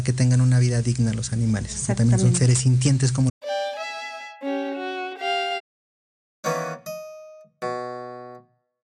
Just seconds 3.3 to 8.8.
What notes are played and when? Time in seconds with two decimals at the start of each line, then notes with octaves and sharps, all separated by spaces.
3.43 D5 G5
3.76 E5 G#5
4.42 C#4 G4
4.74 F#4
5.18 G4 F5
6.44 D#3 E3 A#3 B3 C#4 D#4
6.86 D#5
7.62 B2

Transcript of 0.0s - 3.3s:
que tengan una vida digna los animales. Que también son seres sintientes, como